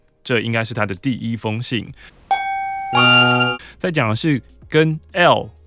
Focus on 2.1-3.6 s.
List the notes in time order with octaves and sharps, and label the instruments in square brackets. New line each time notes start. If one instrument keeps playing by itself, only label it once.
[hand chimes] G5
[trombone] B2 [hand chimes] G#5 C#6 D#6 [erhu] F6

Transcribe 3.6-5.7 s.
在讲的是跟 L